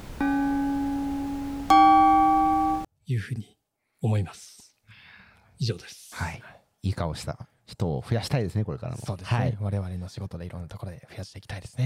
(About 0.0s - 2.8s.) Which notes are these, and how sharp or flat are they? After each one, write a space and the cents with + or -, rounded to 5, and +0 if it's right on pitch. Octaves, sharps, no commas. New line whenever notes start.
C#4 +15 G#5 +0
D#4 +0 G5 +0 D6 -45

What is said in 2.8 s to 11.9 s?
いうふうに思います。以上です。はい。いい顔した人を増やしたいですね、これからも。そうですね。はい。我々の仕事でいろんなところで増やしていきたいですね。